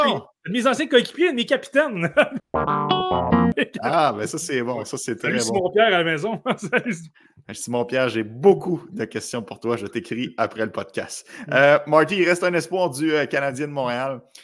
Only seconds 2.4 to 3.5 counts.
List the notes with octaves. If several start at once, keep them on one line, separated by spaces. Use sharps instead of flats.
D#2 D3 A#3
D3 G3 A#3
F#4
F2 B2 D#5
F2 E3 F3 A#3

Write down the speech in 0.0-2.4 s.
mes anciens coéquipiers, mes capitaines.